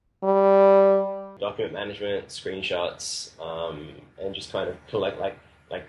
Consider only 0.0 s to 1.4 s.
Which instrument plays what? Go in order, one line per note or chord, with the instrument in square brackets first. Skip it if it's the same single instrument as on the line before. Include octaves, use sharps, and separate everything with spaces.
[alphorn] G3